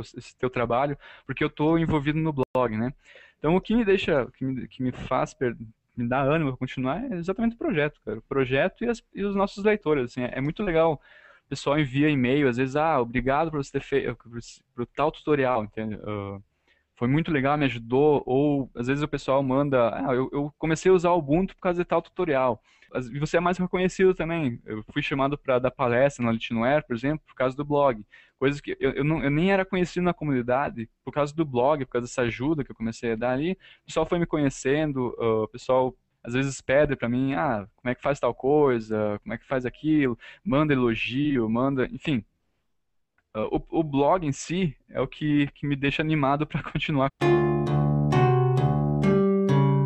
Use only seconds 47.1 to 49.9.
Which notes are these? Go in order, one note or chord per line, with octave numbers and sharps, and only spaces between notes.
D2 F4
D2
C3 F#4
D2
G3
C#3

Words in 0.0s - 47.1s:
esse teu trabalho porque eu estou envolvido no blog, né? Então, o que me deixa, que me, que me faz, me dá ânimo para continuar é exatamente o projeto, cara. O projeto e, as, e os nossos leitores, assim, é, é muito legal o pessoal envia e-mail, às vezes, ah, obrigado por você ter feito, por, tal tutorial, entende? Uh, foi muito legal, me ajudou, ou às vezes o pessoal manda, ah, eu, eu, comecei a usar o Ubuntu por causa de tal tutorial. E você é mais reconhecido também. Eu fui chamado para dar palestra na Litinware, por exemplo, por causa do blog. Coisas que eu, eu, não, eu nem era conhecido na comunidade, por causa do blog, por causa dessa ajuda que eu comecei a dar ali. O pessoal foi me conhecendo, uh, o pessoal às vezes pede para mim, ah, como é que faz tal coisa, como é que faz aquilo, manda elogio, manda, enfim, Uh, o, o, blog em si é o que, que me deixa animado para continuar